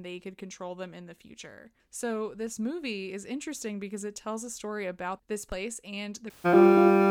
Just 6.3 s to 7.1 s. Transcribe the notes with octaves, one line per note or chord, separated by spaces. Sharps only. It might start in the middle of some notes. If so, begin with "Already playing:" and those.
F3
G3 F4
F4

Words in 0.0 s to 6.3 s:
they could control them in the future. So, this movie is interesting because it tells a story about this place and the